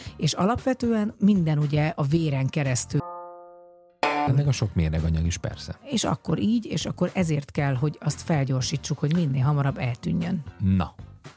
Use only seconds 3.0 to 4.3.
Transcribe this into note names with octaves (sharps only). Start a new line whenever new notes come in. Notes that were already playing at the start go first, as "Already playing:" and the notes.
Already playing: F3
D3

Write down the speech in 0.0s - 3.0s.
És alapvetően minden ugye a véren keresztül.